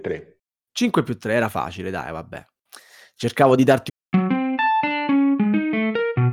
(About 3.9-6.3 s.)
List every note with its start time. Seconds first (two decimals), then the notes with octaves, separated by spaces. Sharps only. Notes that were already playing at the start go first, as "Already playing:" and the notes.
4.14 F#3
4.30 C4
4.59 A5
4.83 D4
5.09 C#4
5.39 G#3
5.54 D#4
5.73 A3
5.95 A#4
6.17 B2